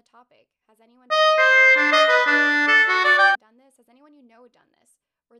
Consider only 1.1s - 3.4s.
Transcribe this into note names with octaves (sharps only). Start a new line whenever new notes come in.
D#5
C5
D4
D#5
B4
D4
A4
F#4
D5
G5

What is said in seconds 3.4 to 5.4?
done this? Has anyone you know done this? Were